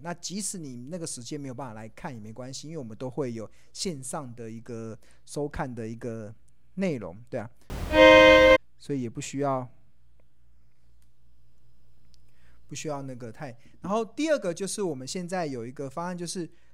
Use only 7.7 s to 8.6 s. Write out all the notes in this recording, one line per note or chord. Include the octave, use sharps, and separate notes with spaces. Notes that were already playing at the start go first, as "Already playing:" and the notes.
D#4 C5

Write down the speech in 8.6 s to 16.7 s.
所以也不需要不需要那个太。然后第二个就是我们现在有一个方案，就是。